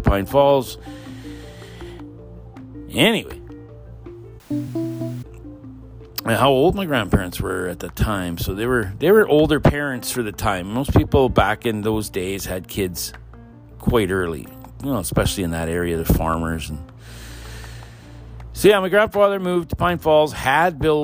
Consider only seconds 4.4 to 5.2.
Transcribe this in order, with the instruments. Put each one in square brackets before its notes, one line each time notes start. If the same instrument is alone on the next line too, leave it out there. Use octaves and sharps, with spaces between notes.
[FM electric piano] B2 D4
B2
E4
B2
B2 E4